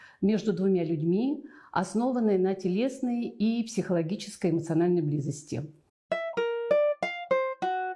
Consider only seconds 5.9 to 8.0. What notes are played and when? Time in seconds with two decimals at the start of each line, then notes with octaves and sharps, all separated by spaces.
6.12 E5
6.37 A#4
6.71 D5
7.03 F5
7.31 C5
7.62 F#4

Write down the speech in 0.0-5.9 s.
между двумя людьми, основанная на телесной и психологической эмоциональной близости